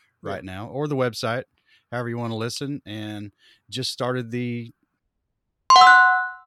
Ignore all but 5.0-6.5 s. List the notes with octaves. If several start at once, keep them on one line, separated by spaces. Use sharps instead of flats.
C6
F#5
E6
F#6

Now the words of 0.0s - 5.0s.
right now, or the website, however you want to listen. And just started the